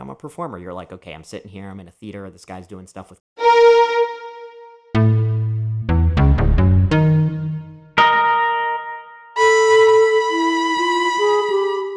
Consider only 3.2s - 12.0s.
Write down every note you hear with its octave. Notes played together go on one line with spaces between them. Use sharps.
A#4
A2
E2
C#2
D1
F#2
D#3
A#4 D#5
A4 B5
B5
E4
F4
G#4
G4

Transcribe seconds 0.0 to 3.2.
I'm a performer. You're like, okay, I'm sitting here, I'm in a theater, this guy's doing stuff with